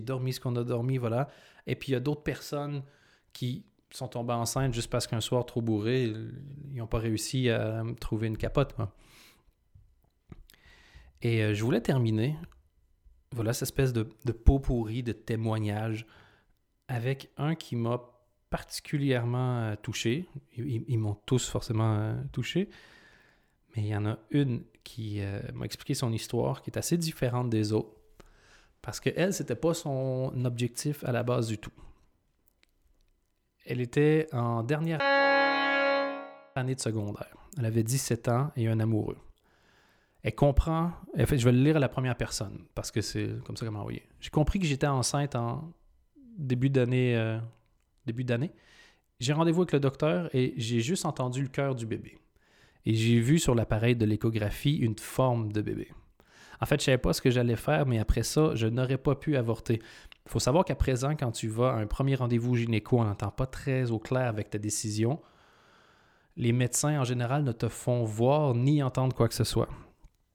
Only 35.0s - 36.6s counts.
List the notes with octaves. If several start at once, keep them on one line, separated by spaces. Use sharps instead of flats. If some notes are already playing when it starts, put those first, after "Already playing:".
Already playing: C#4
G#2 D#3